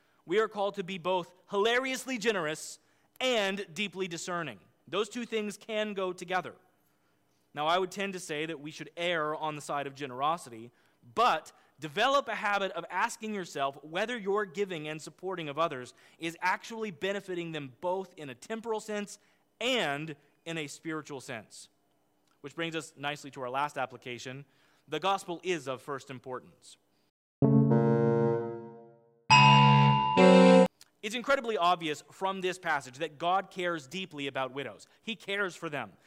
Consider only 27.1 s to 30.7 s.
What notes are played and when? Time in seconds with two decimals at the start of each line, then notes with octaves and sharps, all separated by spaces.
27.42 C#3 A3
27.70 A#2
29.31 C#2 A5 B5 F7
30.18 F#3 C4 A#4 C5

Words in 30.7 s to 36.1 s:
It's incredibly obvious from this passage that God cares deeply about widows. He cares for them.